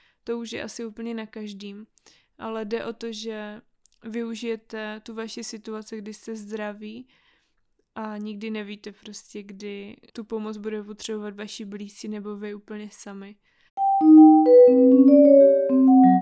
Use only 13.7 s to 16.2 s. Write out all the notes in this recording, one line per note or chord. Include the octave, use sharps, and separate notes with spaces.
G5
D#4
G5
B4
C4
C#4
D5
C#5
G4
C4
F#5
F#3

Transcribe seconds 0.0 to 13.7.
to už je asi úplně na každým. Ale jde o to, že využijete tu vaši situaci, kdy jste zdraví a nikdy nevíte prostě, kdy tu pomoc bude potřebovat vaši blízcí nebo vy úplně sami.